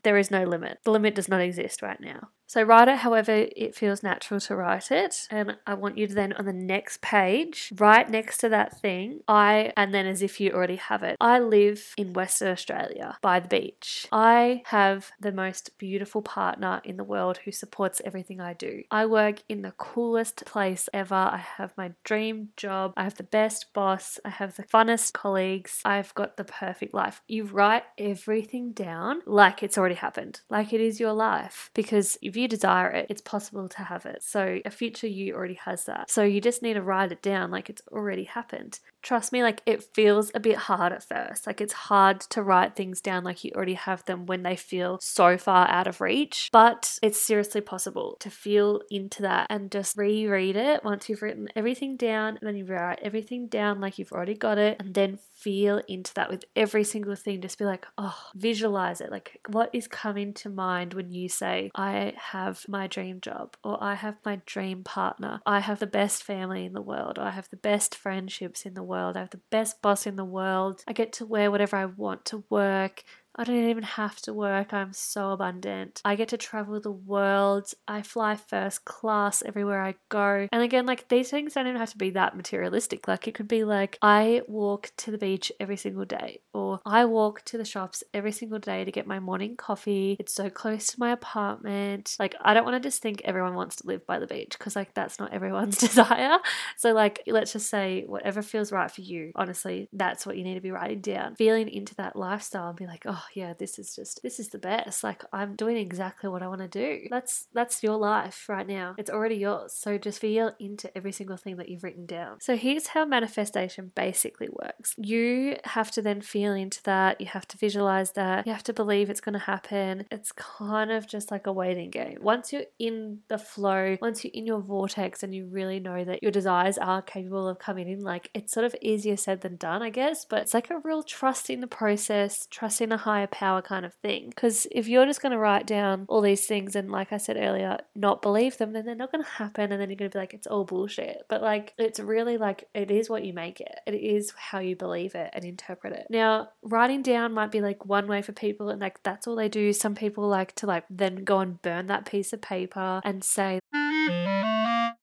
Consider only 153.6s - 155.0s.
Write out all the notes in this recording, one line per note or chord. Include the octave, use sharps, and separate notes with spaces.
D4
D#4
F3
G3
A3
A#3